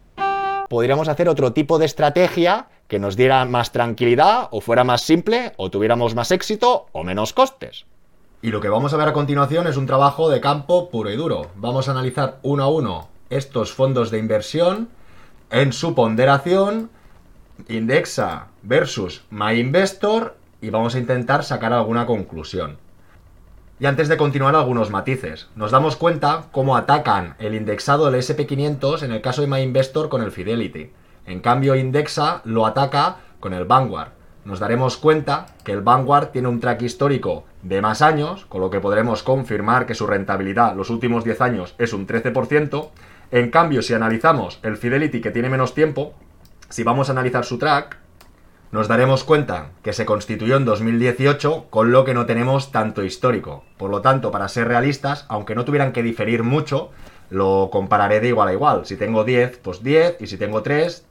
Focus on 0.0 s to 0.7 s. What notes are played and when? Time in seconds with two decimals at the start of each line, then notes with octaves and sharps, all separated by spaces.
0.19 G4